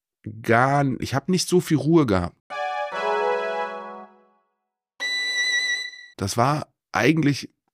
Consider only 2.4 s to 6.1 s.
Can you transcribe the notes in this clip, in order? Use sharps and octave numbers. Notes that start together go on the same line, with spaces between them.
D5 F#5 G#5
F#3 G#3 B4 E5 G#5
B6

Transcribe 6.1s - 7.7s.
Das war eigentlich